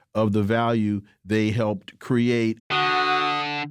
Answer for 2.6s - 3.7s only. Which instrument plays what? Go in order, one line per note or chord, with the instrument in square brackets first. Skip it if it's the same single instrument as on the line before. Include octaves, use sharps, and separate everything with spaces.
[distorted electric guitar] D3 [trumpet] F#4 [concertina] D#6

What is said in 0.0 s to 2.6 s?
of the value they helped create.